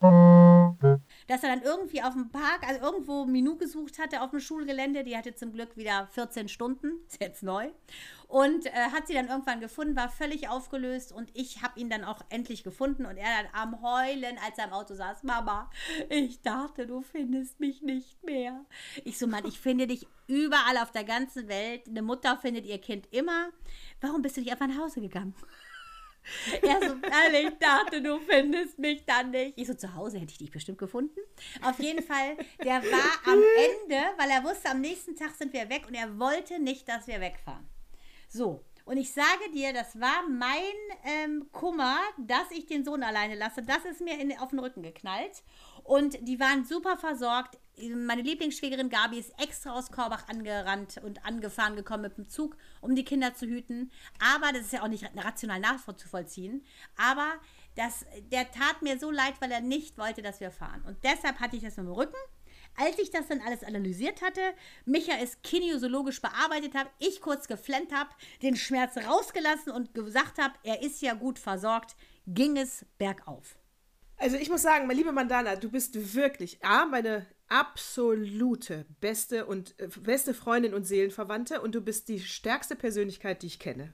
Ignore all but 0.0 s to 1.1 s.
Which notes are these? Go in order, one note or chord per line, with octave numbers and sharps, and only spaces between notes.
F#3
F3
C#3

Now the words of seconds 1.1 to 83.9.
dass er dann irgendwie auf dem Park, also irgendwo Minu gesucht hatte auf dem Schulgelände. Die hatte zum Glück wieder 14 Stunden, ist jetzt neu. Und äh, hat sie dann irgendwann gefunden, war völlig aufgelöst und ich habe ihn dann auch endlich gefunden und er dann am Heulen, als er im Auto saß, Mama, ich dachte, du findest mich nicht mehr. Ich so, Mann, ich finde dich überall auf der ganzen Welt. Eine Mutter findet ihr Kind immer. Warum bist du nicht einfach nach Hause gegangen? Er so, "Weil ich dachte, du findest mich dann nicht. Ich so, zu Hause hätte ich dich bestimmt gefunden. Auf jeden Fall, der war am Ende, weil er wusste, am nächsten Tag sind wir weg und er wollte nicht, dass wir wegfahren. So, und ich sage dir, das war mein ähm, Kummer, dass ich den Sohn alleine lasse. Das ist mir in, auf den Rücken geknallt. Und die waren super versorgt. Meine Lieblingsschwägerin Gabi ist extra aus Korbach angerannt und angefahren gekommen mit dem Zug, um die Kinder zu hüten. Aber das ist ja auch nicht rational nachzuvollziehen. Aber das, der tat mir so leid, weil er nicht wollte, dass wir fahren. Und deshalb hatte ich das mit dem Rücken. Als ich das dann alles analysiert hatte, Micha es kinesiologisch bearbeitet habe, ich kurz geflennt habe, den Schmerz rausgelassen und gesagt habe, er ist ja gut versorgt, ging es bergauf. Also ich muss sagen, meine liebe Mandana, du bist wirklich A, meine absolute beste und äh, beste Freundin und Seelenverwandte und du bist die stärkste Persönlichkeit, die ich kenne.